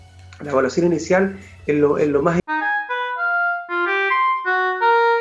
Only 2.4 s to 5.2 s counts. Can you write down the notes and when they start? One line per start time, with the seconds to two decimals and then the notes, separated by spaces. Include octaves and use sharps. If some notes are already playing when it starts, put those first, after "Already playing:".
2.48 D#4
2.61 G#5
2.90 B4
3.18 F5
3.70 F4
3.86 G4
4.11 C6
4.46 F#4
4.81 A#4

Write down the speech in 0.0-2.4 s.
La evaluación inicial es lo, es lo más